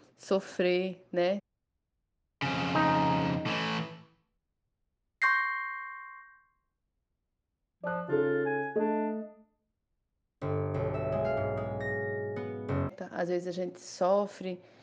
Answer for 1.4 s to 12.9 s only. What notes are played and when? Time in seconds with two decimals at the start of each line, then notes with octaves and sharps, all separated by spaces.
2.42 F2 C#3
2.75 D#4
3.46 A2 E3
5.22 C6 C#6 G6 A#6 C7
7.83 F3 D5 F#6
8.08 C#3 D#4 F4 A4
8.46 G#5
8.75 A3 D4 D#5
10.41 G1
10.74 B1
10.94 E5
11.12 G#3
11.25 F5
11.37 G#2
11.57 G#3
11.80 A#6
12.36 B3
12.68 F#1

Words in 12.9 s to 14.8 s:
Tá, às vezes a gente sofre,